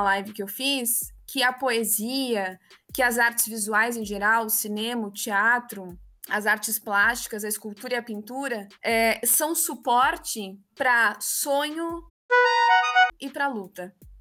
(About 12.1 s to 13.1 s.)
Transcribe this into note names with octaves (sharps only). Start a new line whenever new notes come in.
B4
A#5
F#5
D#6
F#5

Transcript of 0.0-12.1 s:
live que eu fiz, que a poesia, que as artes visuais em geral, o cinema, o teatro, as artes plásticas, a escultura e a pintura, é, são suporte para sonho